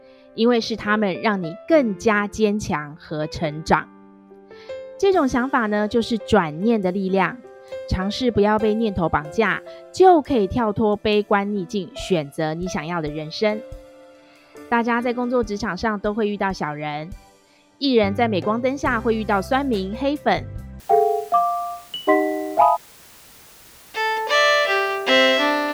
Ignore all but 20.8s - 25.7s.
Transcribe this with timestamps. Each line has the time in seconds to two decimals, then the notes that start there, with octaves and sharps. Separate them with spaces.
20.89 G#4 A4 F5 G5
21.32 F5 D6
21.94 F#7
22.07 D#4 G4 D#5 F#5 C6 B6
22.57 E5 F5 G#5 A5 B5 D#6
23.94 A4
24.28 D5 E5
24.68 G4
25.06 C4 E5
25.39 D4